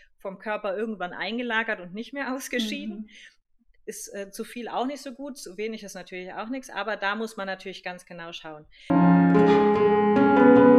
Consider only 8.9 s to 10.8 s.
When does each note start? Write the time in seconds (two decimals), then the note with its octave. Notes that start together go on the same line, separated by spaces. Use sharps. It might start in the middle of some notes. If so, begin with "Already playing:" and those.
Already playing: F3 C#4 D#4
9.34 G#3
9.75 G#3
10.16 C#4
10.36 B3
10.56 B3